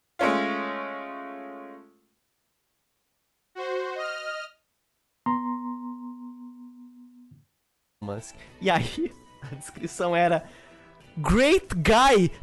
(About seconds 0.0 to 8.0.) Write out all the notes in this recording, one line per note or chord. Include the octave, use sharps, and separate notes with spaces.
G#3 A3 C#4 F4
F#4 C5
D#5 F6
B3 A#5 C6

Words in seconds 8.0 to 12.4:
Musk. E aí, a descrição era: Great guy,